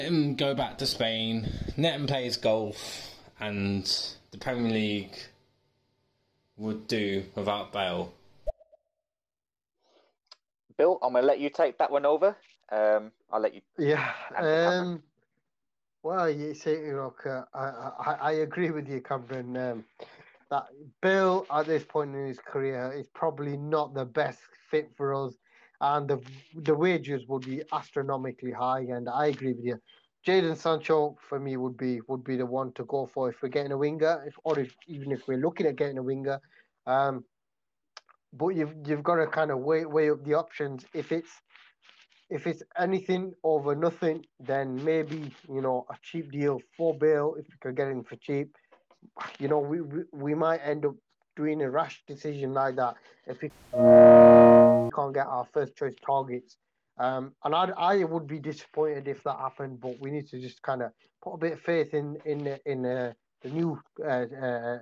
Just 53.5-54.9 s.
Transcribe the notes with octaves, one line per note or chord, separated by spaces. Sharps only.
A#2 D#5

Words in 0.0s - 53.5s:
him go back to Spain. Let him play his golf and the Premier League would do without Bale. Bill, I'm gonna let you take that one over. Um, I'll let you. Yeah. Um, well, you say, look, uh, I, I, I agree with you, Cameron. Um, that Bale at this point in his career is probably not the best fit for us, and the the wages would be astronomically high. And I agree with you. Jadon Sancho for me would be would be the one to go for if we're getting a winger, if or if even if we're looking at getting a winger. Um, but you've you've got to kind of weigh weigh up the options. If it's if it's anything over nothing, then maybe you know a cheap deal for Bale if we could get him for cheap. You know we, we we might end up doing a rash decision like that if we